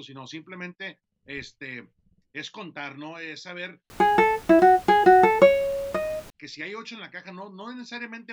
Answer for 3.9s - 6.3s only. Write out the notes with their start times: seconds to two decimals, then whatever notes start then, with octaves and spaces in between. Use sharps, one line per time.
4.00 G#4
4.18 A4
4.49 E4
4.62 F#4
4.88 G#4
5.06 F#4
5.23 A4
5.42 C#5
5.94 D#5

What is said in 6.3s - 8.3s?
que si hay ocho en la caja, no, no necesariamente